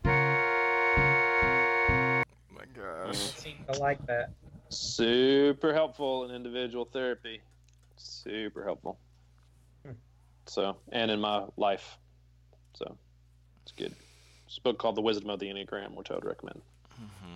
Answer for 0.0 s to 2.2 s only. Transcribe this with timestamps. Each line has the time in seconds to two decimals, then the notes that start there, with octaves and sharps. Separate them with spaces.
0.05 C#3 F4 A#4 C#5 F#5
0.97 C#3
1.42 C3
1.89 C3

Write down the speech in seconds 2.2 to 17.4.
my I gosh. seem to like that. super helpful in individual therapy. Super helpful. Hmm. So, and in my life. So, it's good. It's a book called The Wisdom of the Enneagram, which I would recommend